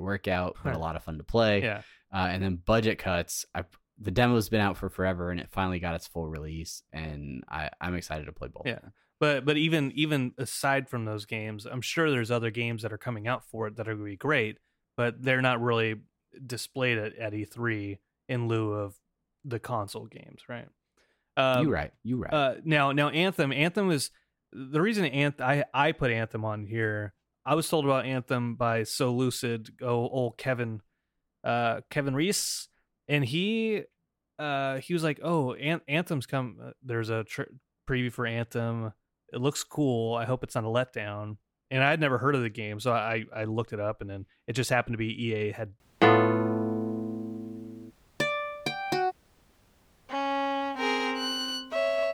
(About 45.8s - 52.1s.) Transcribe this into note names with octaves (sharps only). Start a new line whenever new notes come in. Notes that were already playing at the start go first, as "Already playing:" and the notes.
A2 B3 F4 A4
D5
G5
F#4
C#4
C4 G#4 A#4
F#6
C#5 E5